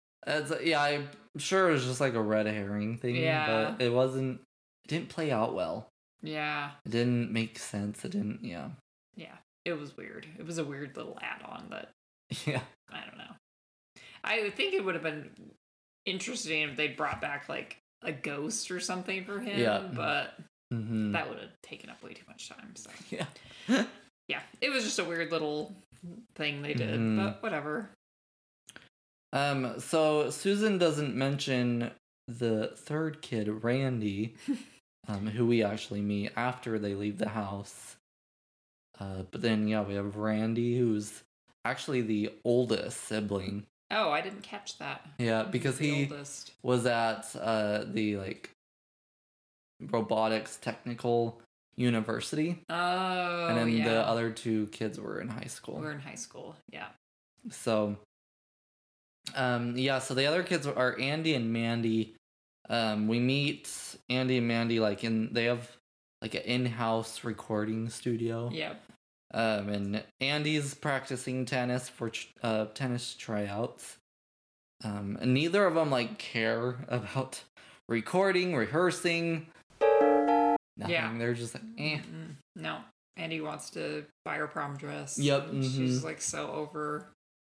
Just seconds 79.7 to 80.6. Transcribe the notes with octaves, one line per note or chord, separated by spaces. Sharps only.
A4 A#4 C#5 D5 G#5
D4 F5
D4 A#4 F5 G#5 A5